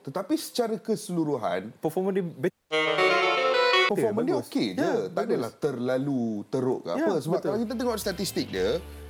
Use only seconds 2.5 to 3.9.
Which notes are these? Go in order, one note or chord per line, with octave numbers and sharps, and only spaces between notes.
D#3
D3
F#3
F4
A4
C4
B4
F#4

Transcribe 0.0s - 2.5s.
Tetapi secara keseluruhan Performa dia better.